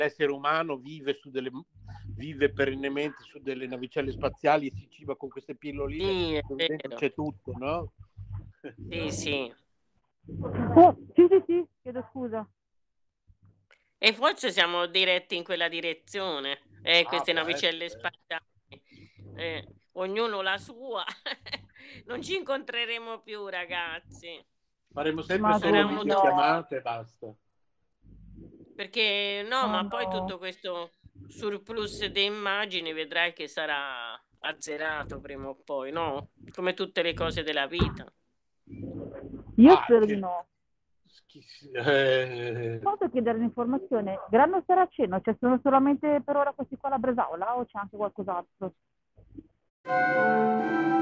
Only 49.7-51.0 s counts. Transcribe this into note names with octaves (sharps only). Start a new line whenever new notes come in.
C5 F#5
A3
E4 G5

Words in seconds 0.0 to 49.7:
l'essere umano vive, su delle, vive perennemente su delle navicelle spaziali e si ciba con queste pilloline. Sì, c'è tutto, no? Sì, sì. Oh, sì, sì, sì, chiedo scusa. E forse siamo diretti in quella direzione, eh, ah, queste navicelle spaziali. Eh, ognuno la sua. non ci incontreremo più, ragazzi. Faremo sempre ma solo video chiamate e basta. Perché no, oh, ma no. poi tutto questo surplus di immagini vedrai che sarà azzerato prima o poi, no? Come tutte le cose della vita. Io ah, spero che... di no. Eh... Posso chiedere un'informazione? Grano Saraceno, cioè sono solamente per ora questi qua la Bresaola o c'è anche qualcos'altro?